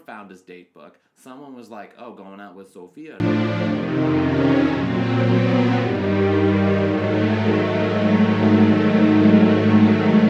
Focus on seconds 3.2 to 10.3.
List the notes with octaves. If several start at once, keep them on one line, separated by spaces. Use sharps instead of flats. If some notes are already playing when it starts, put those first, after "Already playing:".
Already playing: A2 F3 D4
F2 C3 D#3
C#4
A#2 F#3 C4
B3
G2 D#3 G3
G#2 D#3 F#3 A3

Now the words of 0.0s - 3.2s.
found his date book. Someone was like, oh, going out with Sophia